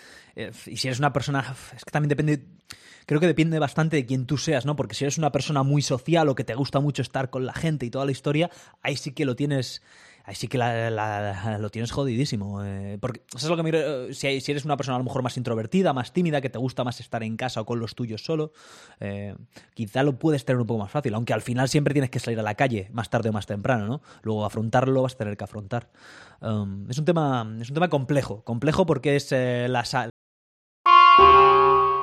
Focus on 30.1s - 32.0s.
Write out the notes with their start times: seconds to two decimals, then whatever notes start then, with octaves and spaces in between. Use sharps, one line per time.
30.86 F4 C#6
31.18 C#3 G4